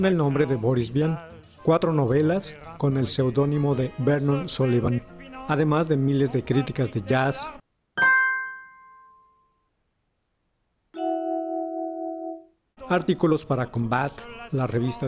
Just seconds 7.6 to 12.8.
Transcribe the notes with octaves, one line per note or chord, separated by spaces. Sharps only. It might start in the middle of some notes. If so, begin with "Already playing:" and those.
C6 G6
E4 F#4 E5 F#5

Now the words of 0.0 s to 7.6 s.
el nombre de Boris Vian, cuatro novelas con el seudónimo de Vernon Sullivan, además de miles de críticas de jazz,